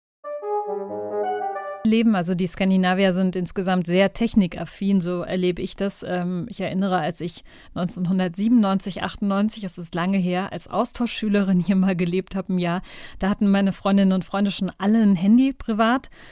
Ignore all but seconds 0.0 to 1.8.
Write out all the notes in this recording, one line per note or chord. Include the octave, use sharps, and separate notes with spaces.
D5
G#4
G3
G#2
G#3
F#5
G4
D5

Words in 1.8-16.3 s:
leben. Also die Skandinavier sind insgesamt sehr technikaffin, so erlebe ich das. Ähm, ich erinnere, als ich 1997, 98, es ist lange her, als Austauschschülerin hier mal gelebt habe, ein Jahr, da hatten meine Freundinnen und Freunde schon alle ein Handy privat.